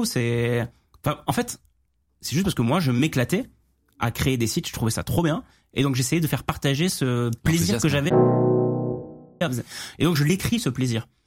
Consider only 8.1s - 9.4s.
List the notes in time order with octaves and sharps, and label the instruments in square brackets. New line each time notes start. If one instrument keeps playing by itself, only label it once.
[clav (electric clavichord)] B2 D#3 F#3 A3 C4